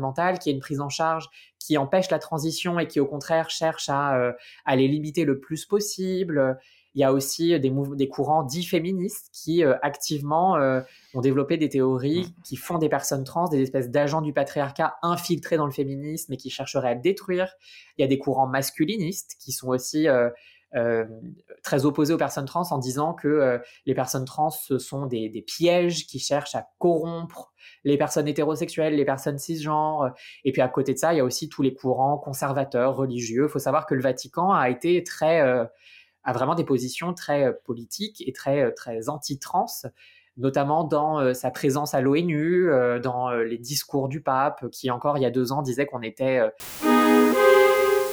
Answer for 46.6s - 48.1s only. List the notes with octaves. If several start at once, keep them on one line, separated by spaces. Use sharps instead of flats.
B3 D#4 G#4
G4 G#4 C5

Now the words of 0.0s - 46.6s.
mentales, qu'il y ait une prise en charge qui empêche la transition et qui au contraire cherche à, euh, à les limiter le plus possible. Il y a aussi des, des courants dits féministes qui euh, activement euh, ont développé des théories mm. qui font des personnes trans des espèces d'agents du patriarcat infiltrés dans le féminisme et qui chercheraient à le détruire. Il y a des courants masculinistes qui sont aussi euh, très opposé aux personnes trans en disant que les personnes trans ce sont des, des, pièges qui cherchent à corrompre les personnes hétérosexuelles, les personnes cisgenres. Et puis à côté de ça, il y a aussi tous les courants conservateurs, religieux. Il faut savoir que le Vatican a été très a vraiment des positions très politiques et très très anti-trans notamment dans euh, sa présence à l'ONU, euh, dans euh, les discours du pape, qui encore il y a deux ans disait qu'on était